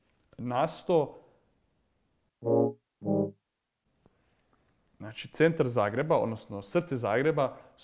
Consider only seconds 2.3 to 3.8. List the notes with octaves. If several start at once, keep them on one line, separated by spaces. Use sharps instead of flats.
A#2 A#3 C#4 G#4
G#2 D#3 G3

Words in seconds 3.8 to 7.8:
znači centar Zagreba, odnosno srce Zagreba